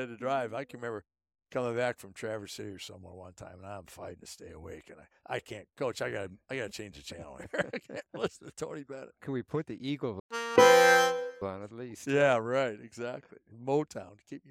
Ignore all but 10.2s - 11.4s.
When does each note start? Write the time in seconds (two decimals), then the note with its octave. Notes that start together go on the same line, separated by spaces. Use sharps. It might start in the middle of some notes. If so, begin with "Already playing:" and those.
10.32 A#3
10.58 F3 C4 B4 G5